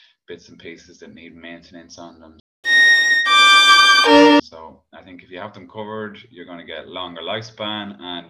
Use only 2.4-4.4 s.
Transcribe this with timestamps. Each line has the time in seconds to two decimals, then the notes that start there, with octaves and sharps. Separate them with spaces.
2.67 A#6
3.28 D6 G6
4.06 D4 A#4